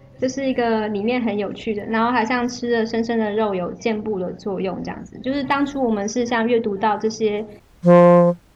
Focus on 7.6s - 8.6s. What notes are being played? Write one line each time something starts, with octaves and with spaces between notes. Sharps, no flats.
F3